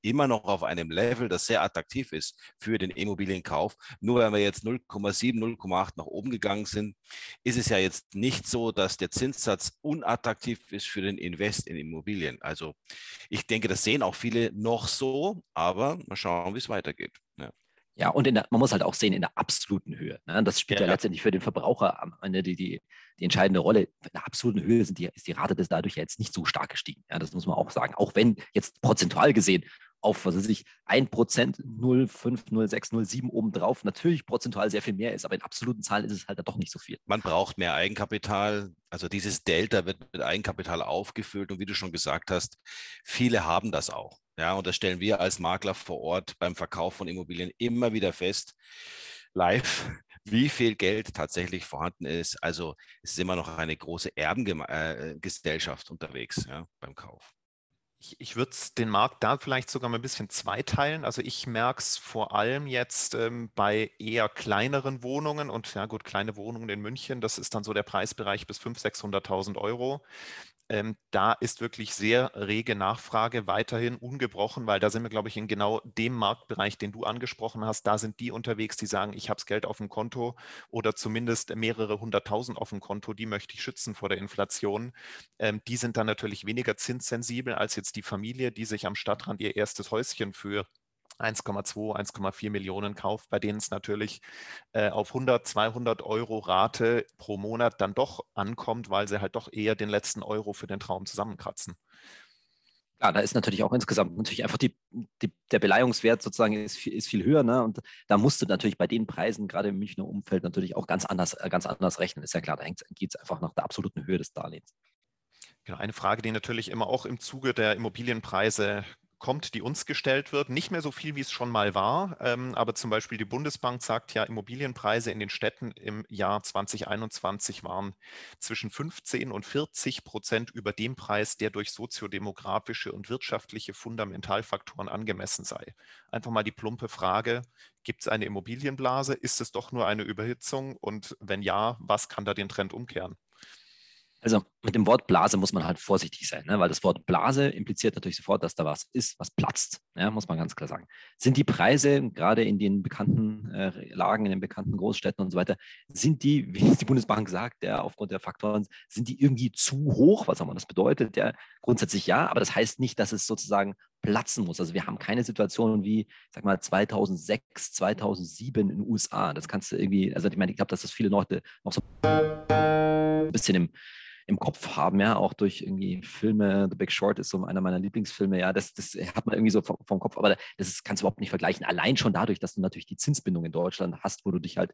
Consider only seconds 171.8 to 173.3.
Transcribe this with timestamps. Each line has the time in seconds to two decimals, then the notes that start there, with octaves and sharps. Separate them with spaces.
172.04 D#3
172.50 D#3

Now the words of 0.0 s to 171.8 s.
immer noch auf einem Level, das sehr attraktiv ist für den Immobilienkauf. Nur wenn wir jetzt 0,7, 0,8 nach oben gegangen sind, ist es ja jetzt nicht so, dass der Zinssatz unattraktiv ist für den Invest in Immobilien. Also ich denke, das sehen auch viele noch so, aber mal schauen, wie es weitergeht. Ja. Ja, und der, man muss halt auch sehen, in der absoluten Höhe. Ne? Das spielt ja, ja, letztendlich für den Verbraucher am Ende die, die, die entscheidende Rolle. In der absoluten Höhe sind die, ist die Rate des dadurch ja jetzt nicht so stark gestiegen. Ja, das muss man auch sagen. Auch wenn jetzt prozentual gesehen auf, was weiß ich, 1%, 0,5, 0,6, 0,7 obendrauf natürlich prozentual sehr viel mehr ist, aber in absoluten Zahlen ist es halt doch nicht so viel. Man braucht mehr Eigenkapital. Also dieses Delta wird mit Eigenkapital aufgefüllt und wie du schon gesagt hast, viele haben das auch. Ja, und das stellen wir als Makler vor Ort beim Verkauf von Immobilien immer wieder fest, live, wie viel Geld tatsächlich vorhanden ist. Also es ist immer noch eine große Erbengesellschaft unterwegs ja, beim Kauf. Ich, ich würde den Markt da vielleicht sogar mal ein bisschen zweiteilen. Also ich merke es vor allem jetzt ähm, bei eher kleineren Wohnungen und ja gut, kleine Wohnungen in München, das ist dann so der Preisbereich bis 500.000, 600.000 Euro ähm, da ist wirklich sehr rege Nachfrage weiterhin ungebrochen, weil da sind wir, glaube ich, in genau dem Marktbereich, den du angesprochen hast. Da sind die unterwegs, die sagen, ich habe das Geld auf dem Konto oder zumindest mehrere hunderttausend auf dem Konto, die möchte ich schützen vor der Inflation. Ähm, die sind dann natürlich weniger zinssensibel als jetzt die Familie, die sich am Stadtrand ihr erstes Häuschen für 1,2, 1,4 Millionen kauft, bei denen es natürlich äh, auf 100, 200 Euro Rate pro Monat dann doch ankommt, weil sie halt doch eher den letzten Euro für den Traum zusammenkratzen. Ja, da ist natürlich auch insgesamt natürlich einfach die, die, der Beleihungswert sozusagen ist viel, ist viel höher. Ne? Und da musst du natürlich bei den Preisen, gerade im Münchner Umfeld, natürlich auch ganz anders, äh, ganz anders rechnen. Ist ja klar, da geht es einfach nach der absoluten Höhe des Darlehens. Genau, eine Frage, die natürlich immer auch im Zuge der Immobilienpreise kommt, die uns gestellt wird. Nicht mehr so viel, wie es schon mal war, ähm, aber zum Beispiel die Bundesbank sagt ja, Immobilienpreise in den Städten im Jahr 2021 waren zwischen 15 und 40 Prozent über dem Preis, der durch soziodemografische und wirtschaftliche Fundamentalfaktoren angemessen sei. Einfach mal die plumpe Frage, gibt es eine Immobilienblase? Ist es doch nur eine Überhitzung? Und wenn ja, was kann da den Trend umkehren? Also mit dem Wort Blase muss man halt vorsichtig sein, ne? weil das Wort Blase impliziert natürlich sofort, dass da was ist, was platzt, ja? muss man ganz klar sagen. Sind die Preise gerade in den bekannten äh, Lagen, in den bekannten Großstädten und so weiter, sind die, wie die Bundesbank sagt, ja, aufgrund der Faktoren, sind die irgendwie zu hoch? Was auch immer das bedeutet? Ja, grundsätzlich ja, aber das heißt nicht, dass es sozusagen platzen muss. Also wir haben keine Situation wie, sag mal, 2006, 2007 in den USA. Das kannst du irgendwie, also ich meine, ich glaube, dass das viele Leute noch so